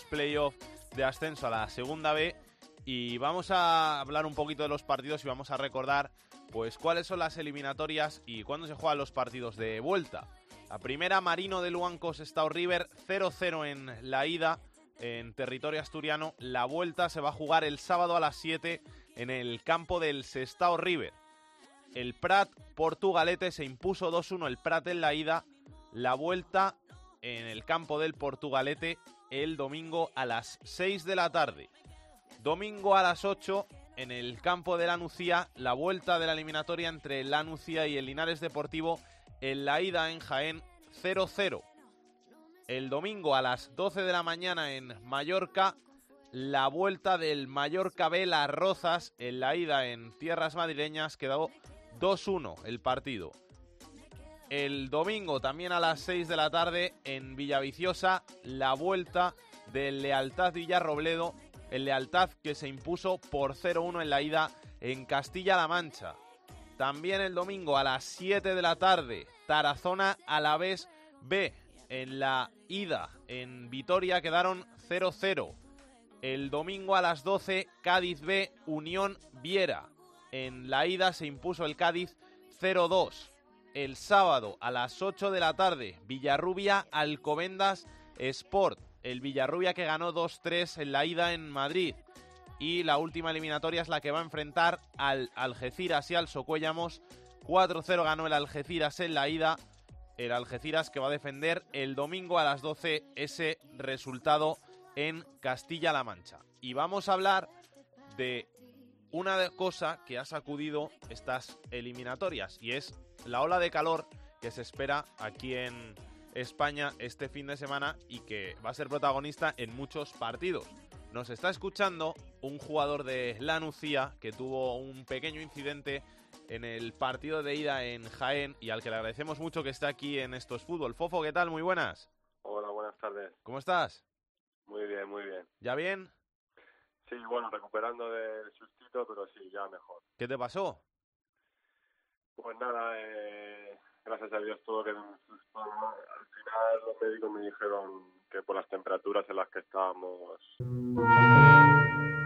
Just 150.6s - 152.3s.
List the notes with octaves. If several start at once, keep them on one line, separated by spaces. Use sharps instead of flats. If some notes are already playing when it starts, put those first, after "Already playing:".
Already playing: B2
A#2 A#4
B2
D2 D3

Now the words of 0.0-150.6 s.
playoffs de ascenso a la segunda B. Y vamos a hablar un poquito de los partidos y vamos a recordar pues cuáles son las eliminatorias y cuándo se juegan los partidos de vuelta. La primera, Marino de Luancos, Stao River, 0-0 en la ida en territorio asturiano. La vuelta se va a jugar el sábado a las 7 en el campo del Sestao River. El Prat Portugalete se impuso 2-1 el Prat en la ida. La vuelta en el campo del Portugalete el domingo a las 6 de la tarde. Domingo a las 8 en el campo de la Nucía, la vuelta de la eliminatoria entre la Nucía y el Linares Deportivo en la ida en Jaén 0-0. El domingo a las 12 de la mañana en Mallorca, la vuelta del Mallorca B Rozas en la ida en tierras madrileñas quedó 2-1 el partido. El domingo también a las 6 de la tarde en Villaviciosa, la vuelta del Lealtad Villarrobledo, el Lealtad que se impuso por 0-1 en la ida en Castilla-La Mancha. También el domingo a las 7 de la tarde, Tarazona Alavés B en la ida en Vitoria quedaron 0-0. El domingo a las 12, Cádiz B, Unión Viera. En la ida se impuso el Cádiz 0-2. El sábado a las 8 de la tarde, Villarrubia Alcobendas Sport. El Villarrubia que ganó 2-3 en la ida en Madrid. Y la última eliminatoria es la que va a enfrentar al Algeciras y al Socuellamos. 4-0 ganó el Algeciras en la ida. El Algeciras que va a defender el domingo a las 12 ese resultado en Castilla-La Mancha. Y vamos a hablar de una cosa que ha sacudido estas eliminatorias y es la ola de calor que se espera aquí en España este fin de semana y que va a ser protagonista en muchos partidos. Nos está escuchando un jugador de La Nucía que tuvo un pequeño incidente en el partido de ida en Jaén y al que le agradecemos mucho que esté aquí en Estos Fútbol. Fofo, ¿qué tal? Muy buenas. Hola, buenas tardes. ¿Cómo estás? Muy bien, muy bien. ¿Ya bien? Sí, bueno, recuperando del sustito, pero sí, ya mejor. ¿Qué te pasó? Pues nada, eh, gracias a Dios todo quedó en susto. Al final los médicos me dijeron que por las temperaturas en las que estábamos